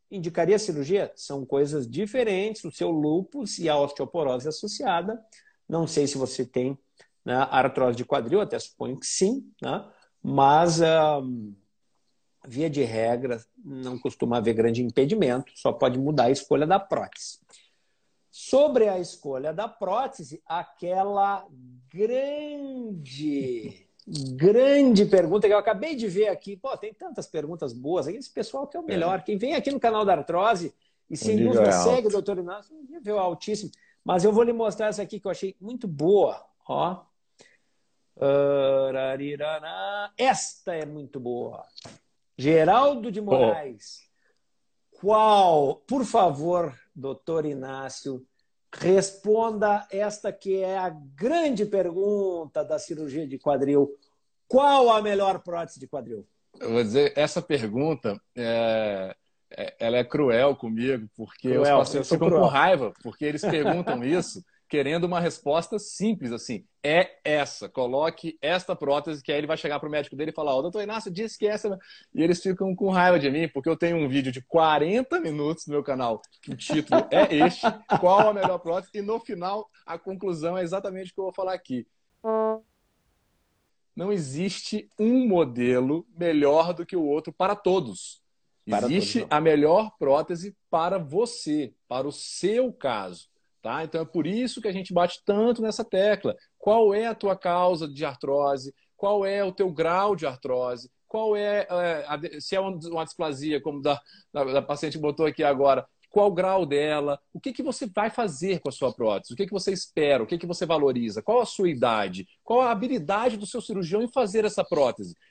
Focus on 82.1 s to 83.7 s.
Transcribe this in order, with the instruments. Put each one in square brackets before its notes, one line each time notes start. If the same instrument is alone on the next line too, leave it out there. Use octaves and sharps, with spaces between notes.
[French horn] A3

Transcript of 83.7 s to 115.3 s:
Não existe um modelo melhor do que o outro para todos. Para existe todos, a melhor prótese para você, para o seu caso. Tá? Então é por isso que a gente bate tanto nessa tecla. Qual é a tua causa de artrose? Qual é o teu grau de artrose? Qual é, a, se é uma displasia, como da, da, da, paciente botou aqui agora, qual o grau dela? O que, que você vai fazer com a sua prótese? O que, que você espera? O que, que você valoriza? Qual a sua idade? Qual a habilidade do seu cirurgião em fazer essa prótese?